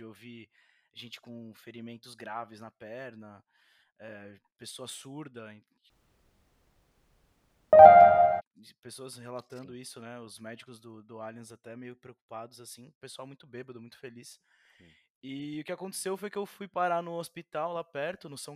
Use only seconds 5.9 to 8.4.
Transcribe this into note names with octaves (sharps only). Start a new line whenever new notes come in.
D#5
G5
F5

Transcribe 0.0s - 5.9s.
Eu vi gente com ferimentos graves na perna, é, pessoa surda,